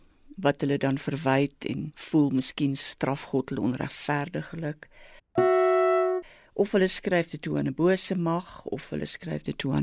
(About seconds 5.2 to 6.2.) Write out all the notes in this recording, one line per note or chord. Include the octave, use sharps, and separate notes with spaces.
F#4 E5